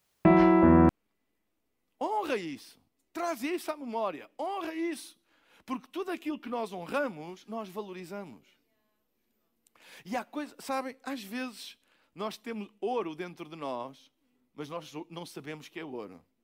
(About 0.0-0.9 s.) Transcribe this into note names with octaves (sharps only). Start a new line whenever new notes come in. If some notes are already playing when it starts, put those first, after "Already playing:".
F#3 E4
E2